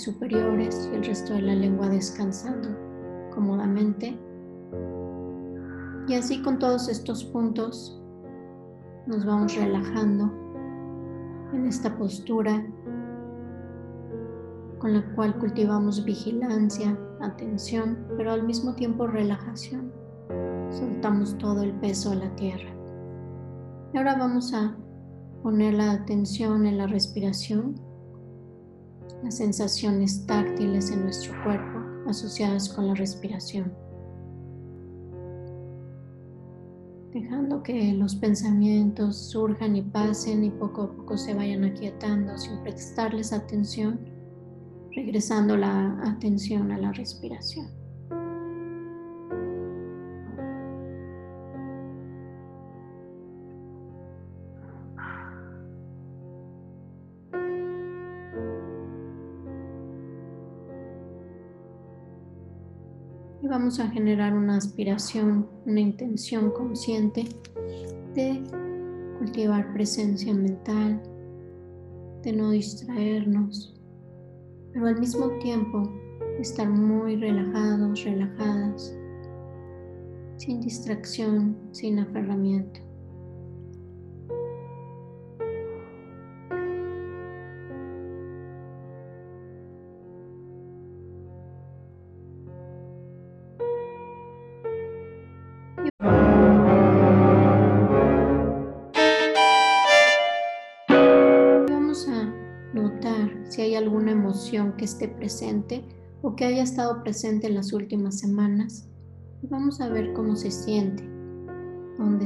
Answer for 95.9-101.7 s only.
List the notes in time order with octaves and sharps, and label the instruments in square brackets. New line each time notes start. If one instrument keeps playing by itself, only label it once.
[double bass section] D2 G#2 C#3 F#3 G#3
G#2 C#3 F#3 G3
D2 C#3
[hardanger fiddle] D#4 A4
G5 B5
D5 F5
[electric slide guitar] C#4 D4 F#4 B4 C#5 D#5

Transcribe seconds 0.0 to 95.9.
superiores y el resto de la lengua descansando cómodamente. Y así con todos estos puntos nos vamos relajando en esta postura con la cual cultivamos vigilancia, atención, pero al mismo tiempo relajación. Soltamos todo el peso a la tierra. Y ahora vamos a poner la atención en la respiración, las sensaciones táctiles en nuestro cuerpo asociadas con la respiración. Dejando que los pensamientos surjan y pasen y poco a poco se vayan aquietando sin prestarles atención regresando la atención a la respiración. Y vamos a generar una aspiración, una intención consciente de cultivar presencia mental, de no distraernos, pero al mismo tiempo estar muy relajados, relajadas, sin distracción, sin aferramiento. Y